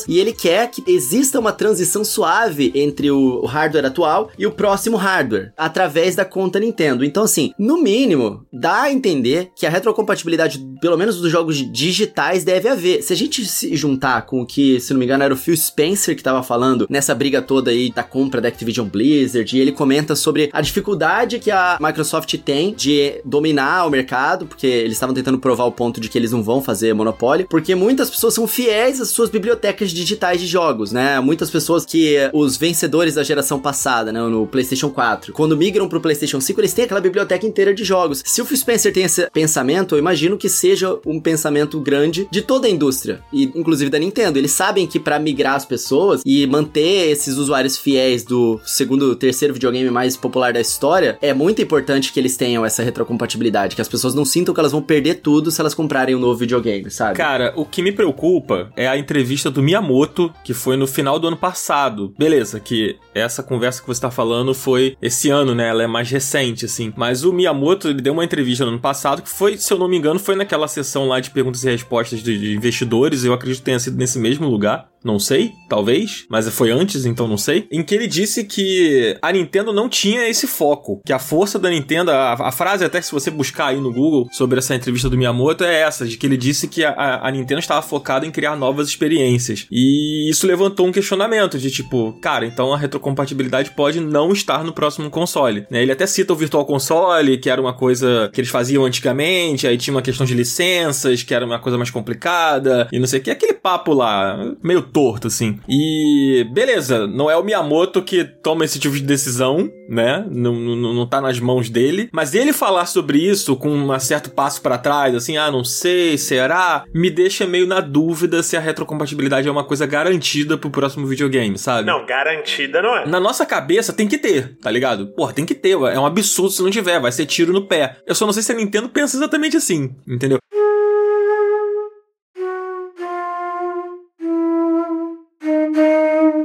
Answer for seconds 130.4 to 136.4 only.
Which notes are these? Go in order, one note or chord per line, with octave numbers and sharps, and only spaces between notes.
G#4
F#4
F4
E4
D#4
D#4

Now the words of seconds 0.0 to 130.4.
E ele quer que exista uma transição suave entre o hardware atual e o próximo hardware através da conta Nintendo. Então, assim, no mínimo, dá a entender que a retrocompatibilidade, pelo menos dos jogos digitais, deve haver. Se a gente se juntar com o que, se não me engano, era o Phil Spencer que tava falando nessa briga toda aí da compra da Activision Blizzard, e ele comenta sobre a dificuldade que a Microsoft tem de dominar o mercado, porque eles estavam tentando provar o ponto de que eles não vão fazer monopólio, porque muitas pessoas são fiéis às suas bibliotecas digitais de jogos, né? Muitas pessoas que os vencedores da geração passada, né, no PlayStation 4, quando migram pro PlayStation 5, eles têm aquela biblioteca inteira de jogos. Se o Phil Spencer tem esse pensamento, eu imagino que seja um pensamento grande de toda a indústria, e inclusive da Nintendo. Eles sabem que para migrar as pessoas e manter esses usuários fiéis do segundo, terceiro videogame mais popular da história, é muito importante que eles tenham essa retrocompatibilidade, que as pessoas não sintam que elas vão perder tudo se elas comprarem um novo videogame, sabe? Cara, o que me preocupa é a entrevista do Miyamoto, que foi no final do ano passado. Beleza, que essa conversa que você tá falando foi esse ano, né? Ela é mais recente, assim. Mas o Miyamoto, ele deu uma entrevista no ano passado, que foi, se eu não me engano, foi naquela sessão lá de perguntas e respostas de, de investidores. Eu acredito que tenha sido nesse mesmo lugar não sei, talvez, mas foi antes, então não sei, em que ele disse que a Nintendo não tinha esse foco, que a força da Nintendo, a, a frase até que se você buscar aí no Google sobre essa entrevista do Miyamoto é essa, de que ele disse que a, a Nintendo estava focada em criar novas experiências. E isso levantou um questionamento de tipo, cara, então a retrocompatibilidade pode não estar no próximo console, né? Ele até cita o Virtual Console, que era uma coisa que eles faziam antigamente, aí tinha uma questão de licenças, que era uma coisa mais complicada, e não sei o que, aquele papo lá, meio torto, assim. E beleza, não é o Miyamoto que toma esse tipo de decisão, né? Não, não, não tá nas mãos dele. Mas ele falar sobre isso com um certo passo para trás, assim, ah, não sei, será? Me deixa meio na dúvida se a retrocompatibilidade é uma coisa garantida pro próximo videogame, sabe? Não, garantida não é. Na nossa cabeça tem que ter, tá ligado? Porra, tem que ter, é um absurdo se não tiver, vai ser tiro no pé. Eu só não sei se a Nintendo pensa exatamente assim, entendeu?